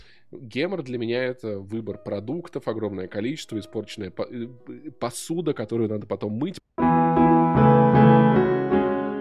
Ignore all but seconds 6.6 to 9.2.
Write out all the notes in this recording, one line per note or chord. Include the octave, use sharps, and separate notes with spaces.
E3 B3 E4
E3 B3 E4
C#3 E3 A3 E4 B4
C#3 E3 A3 E4 B4
G#3 C#4 F#4
G#3 C#4 F#4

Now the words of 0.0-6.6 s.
Гемор для меня это выбор продуктов, огромное количество, испорченная э, посуда, которую надо потом мыть,